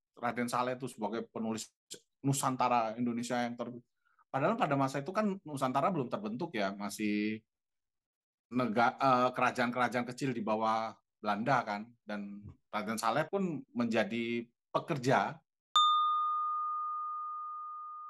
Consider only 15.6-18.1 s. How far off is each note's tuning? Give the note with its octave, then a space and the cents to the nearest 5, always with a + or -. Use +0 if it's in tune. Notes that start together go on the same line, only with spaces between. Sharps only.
D#6 -30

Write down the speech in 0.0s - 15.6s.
Raden Saleh itu sebagai penulis Nusantara Indonesia yang ter padahal pada masa itu kan Nusantara belum terbentuk ya masih nega eh, kerajaan-kerajaan kecil di bawah Belanda kan. Dan Raden Saleh pun menjadi pekerja